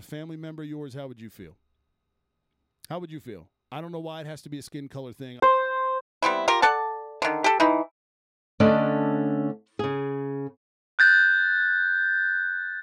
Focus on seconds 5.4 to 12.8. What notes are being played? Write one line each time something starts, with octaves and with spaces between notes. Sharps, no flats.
C5
G3 B3 C4 E4
F4 G4 A#4
A4 D5 F#5 A5
D3 D#3
G4 A4
E3 D#4 E4
D3 A3 C#4 D4 D5 D#5
C#3 G#4
F#6 G6 A6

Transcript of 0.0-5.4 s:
a family member of yours, how would you feel? How would you feel? I don't know why it has to be a skin color thing.